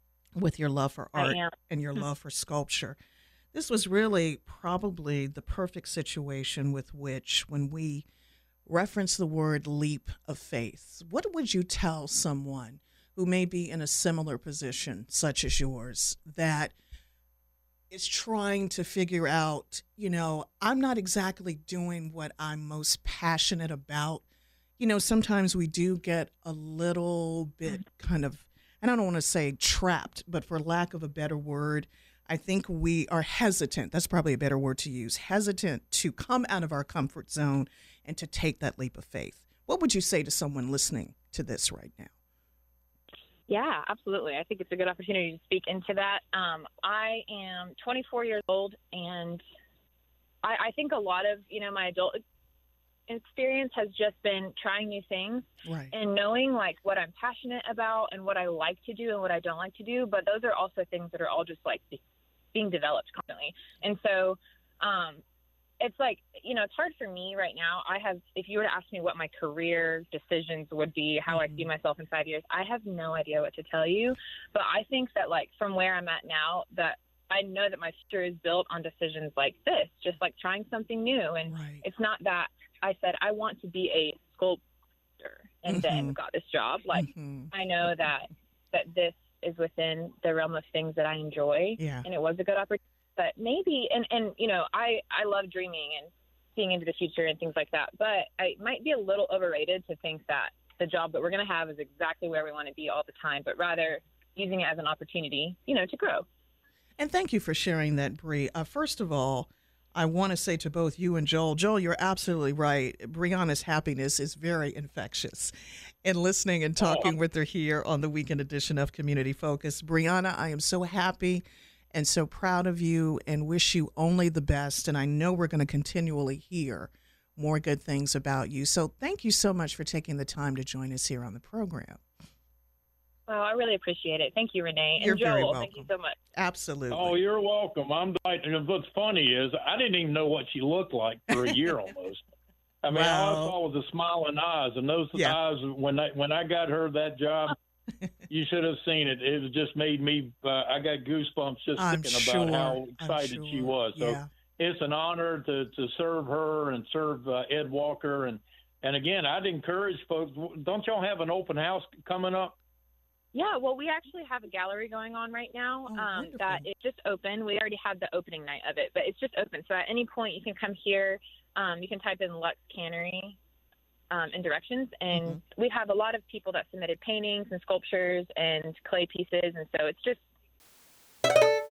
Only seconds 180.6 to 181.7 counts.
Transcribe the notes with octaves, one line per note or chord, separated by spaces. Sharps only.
E5
F#5
D#5
A4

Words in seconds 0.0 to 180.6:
with your love for art and your mm-hmm. love for sculpture. This was really probably the perfect situation with which, when we reference the word leap of faith, what would you tell someone who may be in a similar position, such as yours, that is trying to figure out, you know, I'm not exactly doing what I'm most passionate about. You know, sometimes we do get a little bit mm. kind of, and I don't want to say trapped, but for lack of a better word, I think we are hesitant. That's probably a better word to use hesitant to come out of our comfort zone and to take that leap of faith. What would you say to someone listening to this right now? Yeah, absolutely. I think it's a good opportunity to speak into that. Um, I am 24 years old, and I, I think a lot of you know my adult experience has just been trying new things right. and knowing like what I'm passionate about and what I like to do and what I don't like to do. But those are also things that are all just like being developed constantly. And so, um, it's like you know it's hard for me right now i have if you were to ask me what my career decisions would be how mm-hmm. i see myself in five years i have no idea what to tell you but i think that like from where i'm at now that i know that my future is built on decisions like this just like trying something new and right. it's not that i said i want to be a sculptor and mm-hmm. then got this job like mm-hmm. i know that that this is within the realm of things that i enjoy. Yeah. and it was a good opportunity but maybe and and you know i i love dreaming and seeing into the future and things like that but it might be a little overrated to think that the job that we're going to have is exactly where we want to be all the time but rather using it as an opportunity you know to grow. And thank you for sharing that Bree. Uh, first of all I want to say to both you and Joel, Joel, you're absolutely right. Brianna's happiness is very infectious. And listening and oh, talking oh. with her here on the weekend edition of Community Focus, Brianna, I am so happy and so proud of you and wish you only the best. And I know we're going to continually hear more good things about you. So thank you so much for taking the time to join us here on the program. Well, I really appreciate it. Thank you, Renee. And you're Joel, very welcome. thank you so much. Absolutely. Oh, you're welcome. I'm and what's funny is I didn't even know what she looked like for a year almost. I mean, wow. all I saw was the smiling eyes, and those yeah. eyes when I when I got her that job, you should have seen it. It just made me. Uh, I got goosebumps just I'm thinking sure. about how excited sure. she was. So yeah. it's an honor to to serve her and serve uh, Ed Walker and and again, I'd encourage folks. Don't y'all have an open house coming up? Yeah, well, we actually have a gallery going on right now oh, um, that is just open. We already had the opening night of it, but it's just open. So at any point, you can come here. Um, you can type in Luck's Cannery um, and directions. And mm-hmm. we have a lot of people that submitted paintings and sculptures and clay pieces. And so it's just